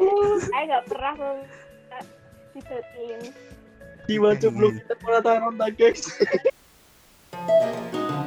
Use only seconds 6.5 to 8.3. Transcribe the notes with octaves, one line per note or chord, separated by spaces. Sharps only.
F3
E5
A#3 B3 G4 G#4 D#5
F3 A#3
G#3 D#4 F#4
D3 F3